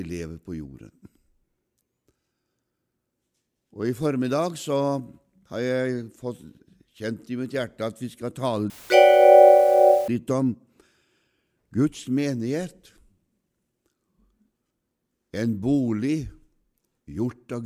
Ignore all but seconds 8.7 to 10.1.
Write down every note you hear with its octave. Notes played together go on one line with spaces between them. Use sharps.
F#4 B4 C#5 D5 F#5 G5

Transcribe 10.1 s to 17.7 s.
litt om Guds menighet. En bolig gjort av